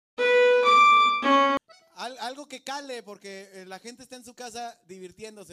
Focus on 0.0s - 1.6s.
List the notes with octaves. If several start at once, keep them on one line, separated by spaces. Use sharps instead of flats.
B4
D6
C#4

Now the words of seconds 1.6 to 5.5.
Al- algo que cale, porque eh, la gente está en su casa divirtiéndose.